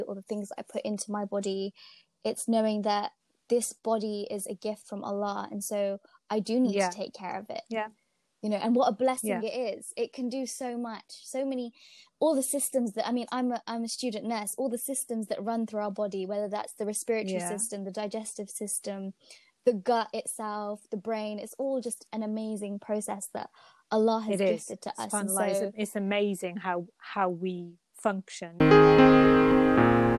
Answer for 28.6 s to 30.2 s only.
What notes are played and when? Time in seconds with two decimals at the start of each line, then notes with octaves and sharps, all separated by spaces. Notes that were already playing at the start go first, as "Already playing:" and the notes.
Already playing: D#3 C4
28.71 G#4
28.98 C4
29.24 G#4
29.51 C4
29.77 A#2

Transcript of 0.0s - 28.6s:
or the things that I put into my body. It's knowing that this body is a gift from Allah, and so I do need yeah. to take care of it. Yeah. You know, and what a blessing yeah. it is. It can do so much, so many, all the systems that I mean, I'm a I'm a student nurse. All the systems that run through our body, whether that's the respiratory yeah. system, the digestive system, the gut itself, the brain. It's all just an amazing process that Allah has it gifted to us. And So, it's amazing how how we function,